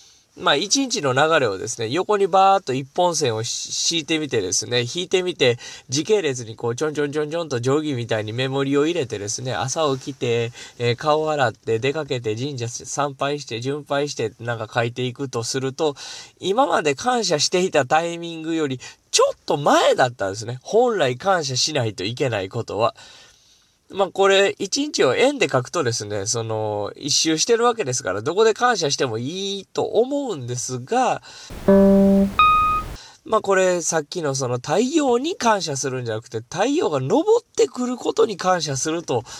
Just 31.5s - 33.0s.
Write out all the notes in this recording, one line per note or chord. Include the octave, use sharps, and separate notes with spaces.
G3
D#6